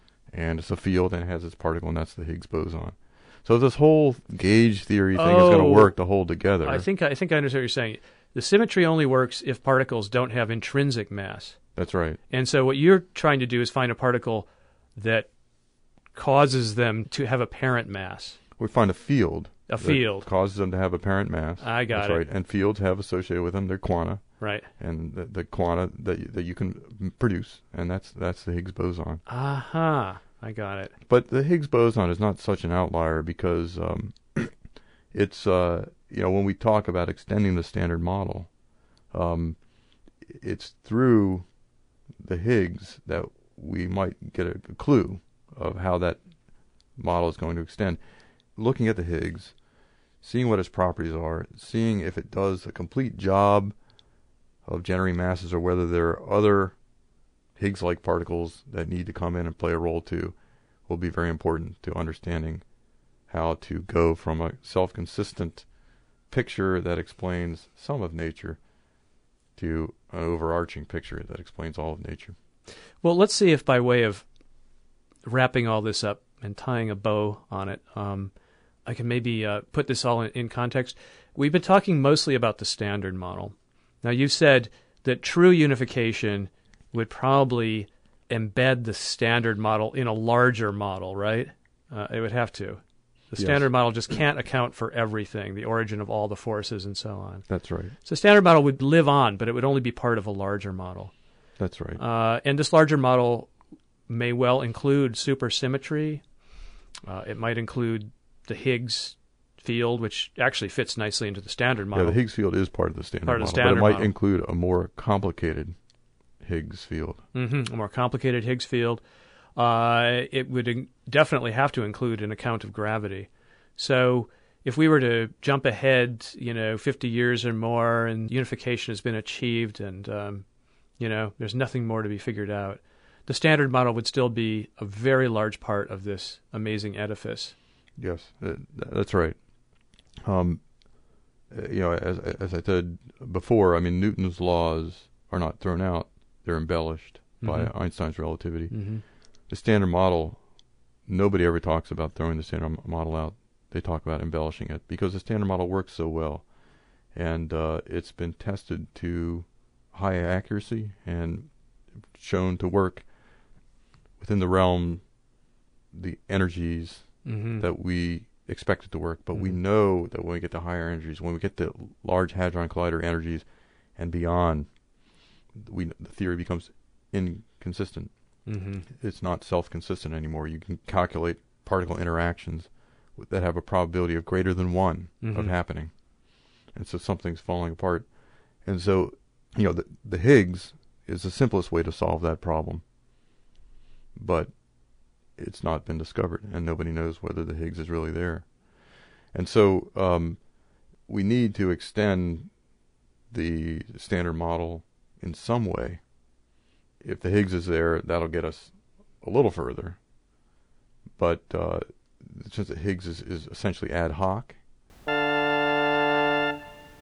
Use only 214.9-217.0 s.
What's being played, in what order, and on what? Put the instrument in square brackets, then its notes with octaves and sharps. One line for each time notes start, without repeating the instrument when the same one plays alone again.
[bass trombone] D3 [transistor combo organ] F5 A5